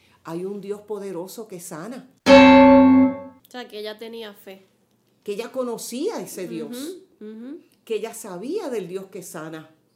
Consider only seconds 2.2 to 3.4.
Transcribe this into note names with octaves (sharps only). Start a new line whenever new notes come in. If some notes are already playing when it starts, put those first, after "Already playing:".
F#2 C4 C#5 A5